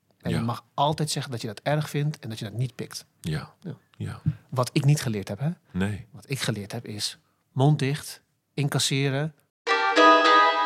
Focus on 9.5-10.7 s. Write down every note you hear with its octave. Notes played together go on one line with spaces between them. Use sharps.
D4 G4 A#4
D#4 G#4 B4 E5
D#4 G#4 B4 E5